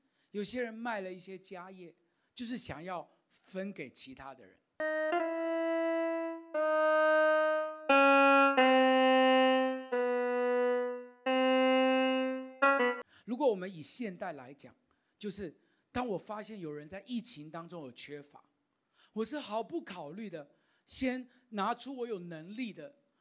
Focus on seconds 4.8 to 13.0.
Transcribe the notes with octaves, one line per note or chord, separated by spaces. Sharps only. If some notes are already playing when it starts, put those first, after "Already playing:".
Already playing: D#4
F4
E4
D#4
C#4
C4
B3
C4
C#4
B3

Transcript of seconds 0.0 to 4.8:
有些人卖了一些家业，就是想要分给其他的人。